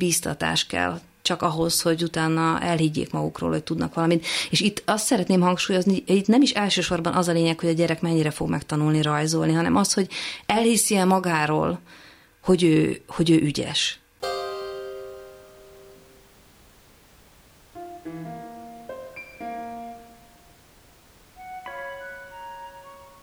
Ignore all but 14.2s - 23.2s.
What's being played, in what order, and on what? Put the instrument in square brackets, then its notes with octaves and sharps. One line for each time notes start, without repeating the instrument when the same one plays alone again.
[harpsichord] G4 C5 D#5 F5
[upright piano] F4
E3
A#3
C5
D7
A#3
[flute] F#5
[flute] F4 [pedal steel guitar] C#5 B5
[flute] F#6
A#5
C#6